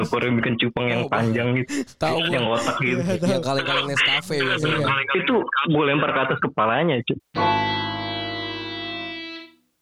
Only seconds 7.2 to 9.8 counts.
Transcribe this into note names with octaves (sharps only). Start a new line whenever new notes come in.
G#1 F3 B3 E4 C#6